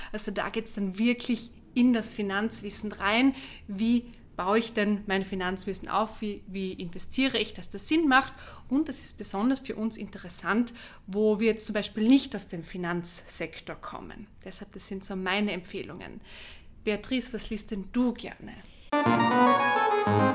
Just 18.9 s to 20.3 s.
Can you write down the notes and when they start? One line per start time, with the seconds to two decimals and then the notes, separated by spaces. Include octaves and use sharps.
18.92 D4
19.06 A#2
19.19 A#5
19.31 B3
19.47 C#5
19.60 G#5
19.76 A4
19.91 G#4
20.06 G#2
20.19 C4